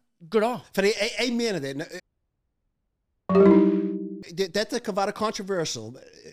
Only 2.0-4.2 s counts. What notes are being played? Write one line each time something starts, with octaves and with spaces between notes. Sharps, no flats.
F#3
G4
G3
E4
D#4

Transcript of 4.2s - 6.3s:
det. Dette kan være controversial,